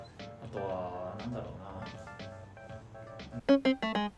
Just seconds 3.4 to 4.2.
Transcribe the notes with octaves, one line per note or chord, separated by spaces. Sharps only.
C#4
C4
A3
G#3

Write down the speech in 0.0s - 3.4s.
あとはなんだろうな。